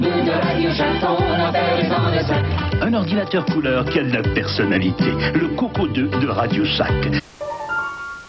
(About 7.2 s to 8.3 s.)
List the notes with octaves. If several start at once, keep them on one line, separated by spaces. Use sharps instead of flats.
D5
A#5
A5
F6
C#6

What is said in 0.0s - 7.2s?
de de radio chaton, on appelle dans le sac. Un ordinateur couleur, quelle personnalité Le Coco 2 de Radio Shack.